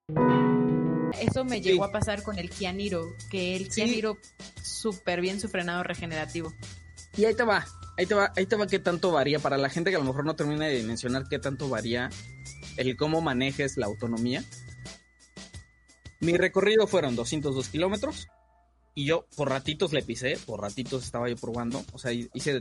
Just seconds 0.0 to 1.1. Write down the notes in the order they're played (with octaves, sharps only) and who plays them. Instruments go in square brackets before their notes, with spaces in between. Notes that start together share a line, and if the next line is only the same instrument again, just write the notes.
[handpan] D#3
[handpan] C#3 [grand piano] F#3 B3 F#4 B4
[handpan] D#3
E3
D#3
E3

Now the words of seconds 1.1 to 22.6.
Eso me llegó a pasar con el Kia Niro, que el Kia Niro súper bien su frenado regenerativo. Y ahí te va, ahí te va, ahí te va qué tanto varía para la gente que a lo mejor no termina de mencionar qué tanto varía el cómo manejes la autonomía. Mi recorrido fueron 202 kilómetros y yo por ratitos le pisé, por ratitos estaba yo probando, o sea, hice de